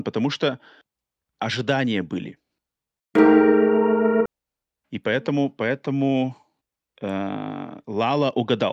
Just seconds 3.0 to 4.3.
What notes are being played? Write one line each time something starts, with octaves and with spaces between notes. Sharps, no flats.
G#2 A3 G4 A#4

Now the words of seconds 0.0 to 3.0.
Потому что ожидания были.